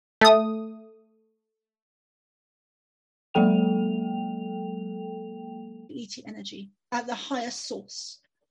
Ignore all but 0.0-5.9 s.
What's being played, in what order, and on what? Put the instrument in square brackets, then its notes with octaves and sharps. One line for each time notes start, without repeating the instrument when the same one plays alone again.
[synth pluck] A3 D#6
[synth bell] F#3 G#3 A#3 A4 G5 F7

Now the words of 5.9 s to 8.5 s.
ET energy at the highest source.